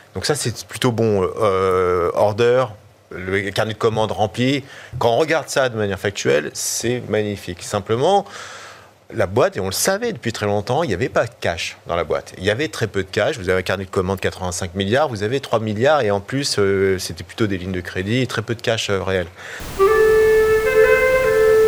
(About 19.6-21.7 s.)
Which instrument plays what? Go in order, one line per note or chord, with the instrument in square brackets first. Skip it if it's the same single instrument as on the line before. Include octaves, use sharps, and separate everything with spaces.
[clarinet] G4
A4
C5
A4
C5
C5
A4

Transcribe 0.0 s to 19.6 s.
Donc ça, c'est plutôt bon. Euh, order, le carnet de commandes rempli. Quand on regarde ça de manière factuelle, c'est magnifique. Simplement. La boîte, et on le savait depuis très longtemps, il n'y avait pas de cash dans la boîte. Il y avait très peu de cash. Vous avez un carnet de commandes 85 milliards, vous avez 3 milliards, et en plus, euh, c'était plutôt des lignes de crédit et très peu de cash euh, réel.